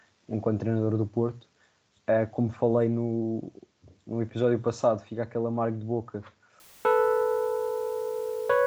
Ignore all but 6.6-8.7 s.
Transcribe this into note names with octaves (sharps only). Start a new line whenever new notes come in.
A4 B4
B4 C#5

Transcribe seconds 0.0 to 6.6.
enquanto treinador do Porto. Uh, como falei no, no episódio passado, fica aquele amargo de boca